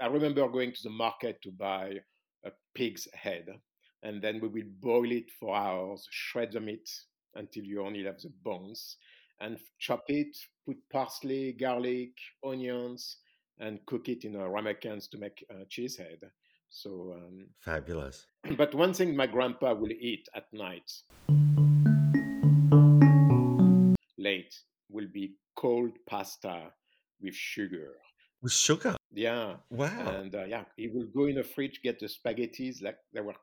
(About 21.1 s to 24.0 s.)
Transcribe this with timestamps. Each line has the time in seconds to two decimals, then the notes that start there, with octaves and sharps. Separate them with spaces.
21.29 D3
21.57 D3
21.86 A3
22.14 C#4
22.43 D3
22.72 D3
23.02 C#4
23.30 B2
23.59 F#3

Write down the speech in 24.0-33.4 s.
late will be cold pasta with sugar. With sugar? Yeah. Wow. And uh, yeah, he will go in the fridge, get the spaghettis like they were